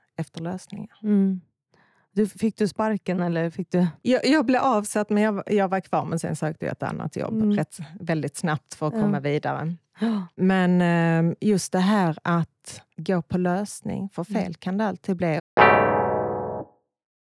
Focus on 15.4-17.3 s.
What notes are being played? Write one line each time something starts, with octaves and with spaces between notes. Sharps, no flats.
B1 E2 G#2 C#3 A3 G4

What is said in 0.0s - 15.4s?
efter lösningar. Mm. Du, fick du sparken eller fick du? Jag, jag blev avsatt, men jag, jag, var kvar. Men sen sökte jag ett annat jobb mm. rätt, väldigt snabbt för att ja. komma vidare. Men eh, just det här att gå på lösning, för fel mm. kan det alltid bli.